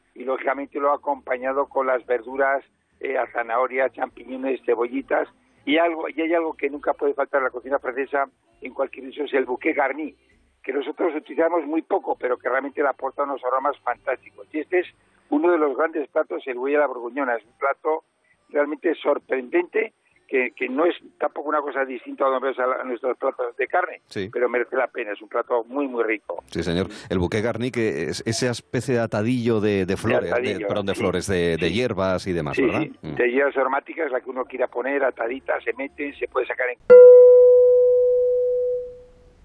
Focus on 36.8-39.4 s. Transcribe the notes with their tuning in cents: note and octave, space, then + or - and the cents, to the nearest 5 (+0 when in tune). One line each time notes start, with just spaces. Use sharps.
B4 +10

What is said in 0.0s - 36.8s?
y lógicamente lo ha acompañado con las verduras, eh, zanahoria, champiñones, cebollitas y algo y hay algo que nunca puede faltar en la cocina francesa en cualquier guiso es el bouquet garni que nosotros utilizamos muy poco, pero que realmente le aporta unos aromas fantásticos. Y este es uno de los grandes platos, el buey a la borgoñona. Es un plato realmente sorprendente, que, que no es tampoco una cosa distinta a, nuestros platos de carne, pero merece la pena. Es un plato muy, muy rico. Sí, señor. El bouquet garni, que es esa especie de atadillo de, flores, de, perdón, de flores, de, hierbas y demás, ¿verdad? Mm. de hierbas aromáticas, la que uno quiera poner, atadita, se mete, se puede sacar en